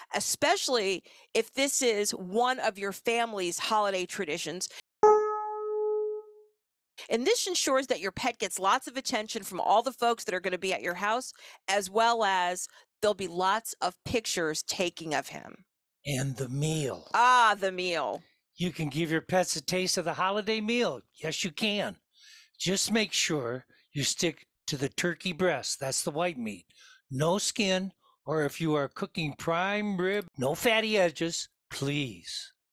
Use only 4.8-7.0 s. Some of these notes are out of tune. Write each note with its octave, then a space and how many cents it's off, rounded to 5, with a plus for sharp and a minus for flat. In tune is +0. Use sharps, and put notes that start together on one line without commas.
G#4 +40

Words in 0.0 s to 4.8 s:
especially if this is one of your family's holiday traditions.